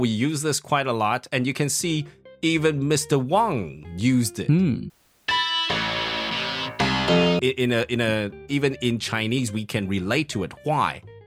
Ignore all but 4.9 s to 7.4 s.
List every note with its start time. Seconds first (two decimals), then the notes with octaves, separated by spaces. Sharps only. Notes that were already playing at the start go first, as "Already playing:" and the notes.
5.29 E4 B5 A6
5.70 A1 E3 F#3
6.32 C3
6.80 C2 G#2
7.08 F2 D#4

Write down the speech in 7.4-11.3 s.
I- in a in a even in Chinese. We can relate to it. Why?